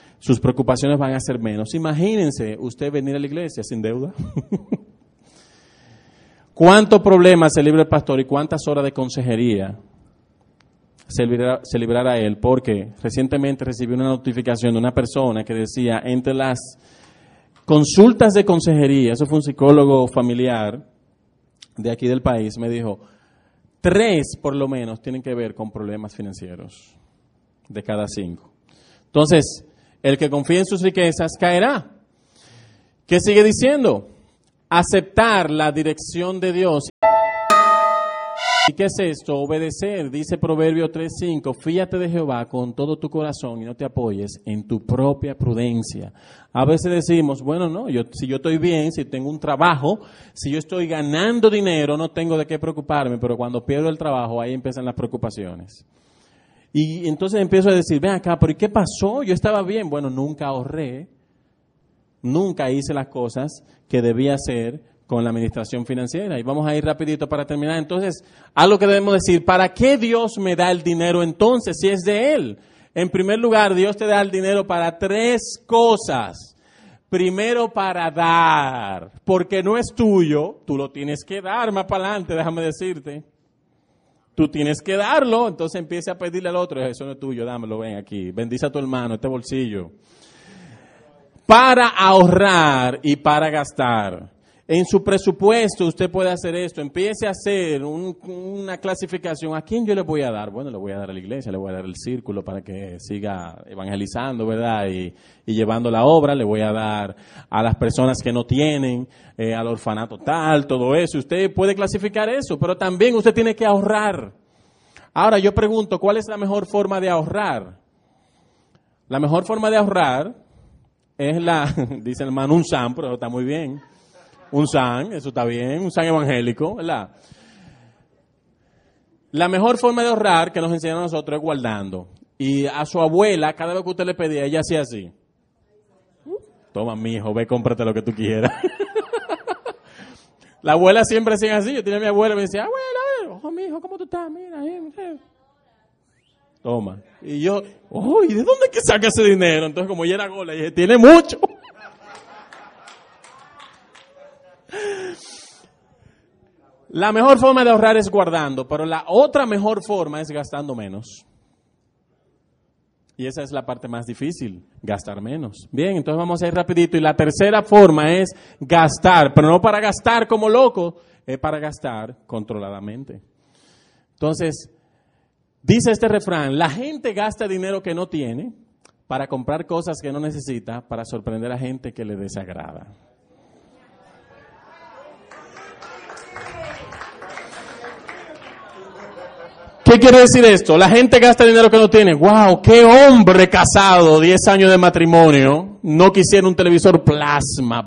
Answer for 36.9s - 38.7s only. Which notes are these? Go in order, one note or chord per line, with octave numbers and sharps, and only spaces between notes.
E5 A5
D#5
F5 F#5 B5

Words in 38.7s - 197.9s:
¿Y qué es esto? Obedecer. Dice Proverbio 3.5, fíjate de Jehová con todo tu corazón y no te apoyes en tu propia prudencia. A veces decimos, bueno, no, yo, si yo estoy bien, si tengo un trabajo, si yo estoy ganando dinero, no tengo de qué preocuparme, pero cuando pierdo el trabajo, ahí empiezan las preocupaciones. Y entonces empiezo a decir, ven acá, pero ¿y qué pasó? Yo estaba bien. Bueno, nunca ahorré, nunca hice las cosas que debía hacer con la administración financiera. Y vamos a ir rapidito para terminar. Entonces, algo que debemos decir, ¿para qué Dios me da el dinero entonces si es de Él? En primer lugar, Dios te da el dinero para tres cosas. Primero para dar, porque no es tuyo, tú lo tienes que dar más para adelante, déjame decirte. Tú tienes que darlo, entonces empieza a pedirle al otro, eso no es tuyo, dámelo, ven aquí, bendice a tu hermano, este bolsillo. Para ahorrar y para gastar. En su presupuesto usted puede hacer esto, empiece a hacer una clasificación. ¿A quién yo le voy a dar? Bueno, le voy a dar a la iglesia, le voy a dar el círculo para que siga evangelizando, ¿verdad? Y, llevando la obra, le voy a dar a las personas que no tienen, eh, al orfanato tal, todo eso. Usted puede clasificar eso, pero también usted tiene que ahorrar. Ahora yo pregunto, ¿cuál es la mejor forma de ahorrar? La mejor forma de ahorrar es la, dice el hermano, un SAM, pero está muy bien un san, eso está bien, un san evangélico, ¿verdad? La mejor forma de ahorrar que nos enseñan a nosotros es guardando. Y a su abuela, cada vez que usted le pedía, ella hacía así. Toma, mi hijo, ve, cómprate lo que tú quieras. la abuela siempre hacía así. Yo tenía a mi abuela y me decía, abuela, ojo, mi hijo, ¿cómo tú estás? Mira, Toma. Y yo, uy, ¿de dónde es que saca ese dinero? Entonces, como ella era gola, dije, tiene mucho. La mejor forma de ahorrar es guardando, pero la otra mejor forma es gastando menos. Y esa es la parte más difícil, gastar menos. Bien, entonces vamos a ir rapidito. Y la tercera forma es gastar, pero no para gastar como loco, es para gastar controladamente. Entonces, dice este refrán, la gente gasta dinero que no tiene para comprar cosas que no necesita para sorprender a gente que le desagrada. ¿Qué quiere decir esto? La gente gasta dinero que no tiene. ¡Wow! ¡Qué hombre casado! 10 años de matrimonio. No quisiera un televisor plasma